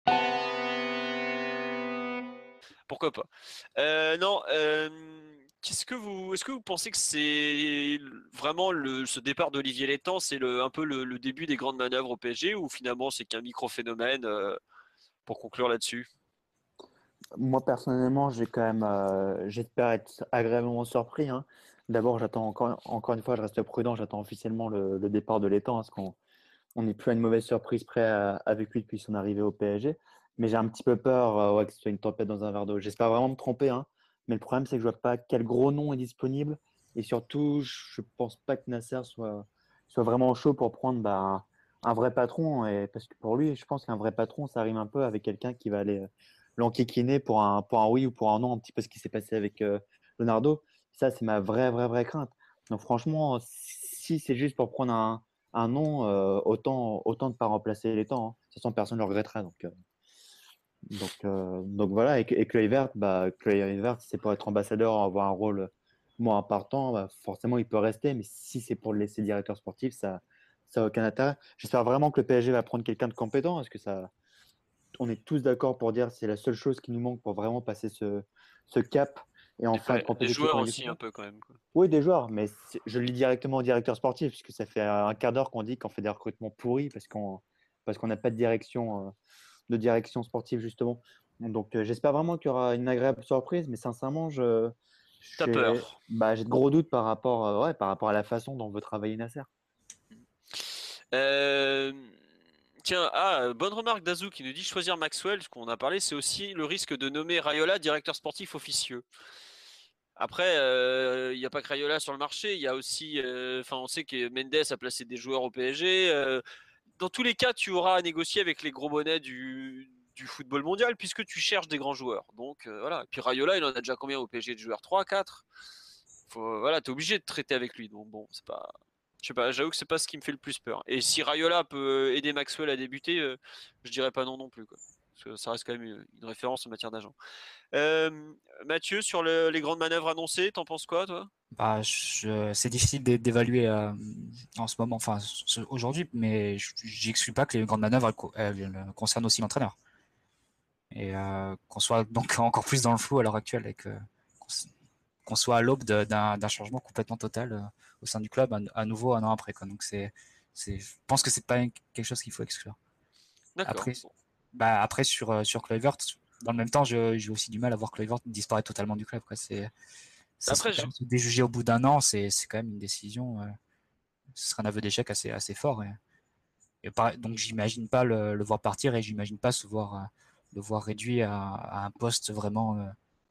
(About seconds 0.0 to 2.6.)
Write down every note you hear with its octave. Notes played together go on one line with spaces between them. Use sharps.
C3 B3 F#5 A5